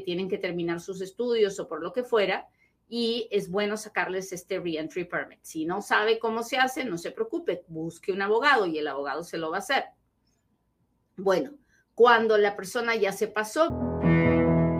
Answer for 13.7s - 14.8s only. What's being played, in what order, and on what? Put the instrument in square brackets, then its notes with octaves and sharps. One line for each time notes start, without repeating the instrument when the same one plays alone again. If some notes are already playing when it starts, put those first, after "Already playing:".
Already playing: [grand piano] E1
E2
[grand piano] E2 [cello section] E3
[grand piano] E1
E3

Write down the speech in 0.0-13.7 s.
tienen que terminar sus estudios o por lo que fuera, y es bueno sacarles este reentry permit. Si no sabe cómo se hace, no se preocupe, busque un abogado y el abogado se lo va a hacer. Bueno, cuando la persona ya se pasó